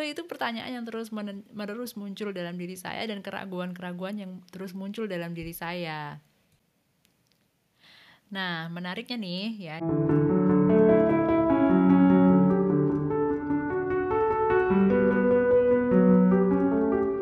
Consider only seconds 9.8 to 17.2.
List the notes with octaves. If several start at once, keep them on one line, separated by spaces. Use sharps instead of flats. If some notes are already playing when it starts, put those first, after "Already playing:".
Already playing: E3
D3
D3
F#3
D3
A3
E4
E4
E4
C#4
F#3
C#4
F#3
D3
G4
D3
D3
A4
D4
D4
F#4
F#4
A4
A4
F#4
G3
B3
B3
B3
B4
B3
F#3
B4
G4
C#4
A3
G4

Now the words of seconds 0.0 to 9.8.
Itu pertanyaan yang terus menerus muncul dalam diri saya dan keraguan-keraguan yang terus muncul dalam diri saya. Nah menariknya nih ya.